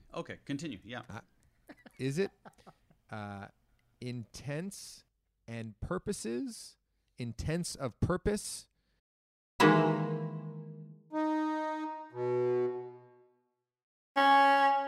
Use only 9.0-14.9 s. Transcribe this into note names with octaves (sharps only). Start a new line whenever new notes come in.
D#3 E3 G#3 A#3 E4
D#4
B2
C#4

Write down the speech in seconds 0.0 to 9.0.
Okay, continue. Yeah. Is it uh, intense and purposes? Intense of purpose?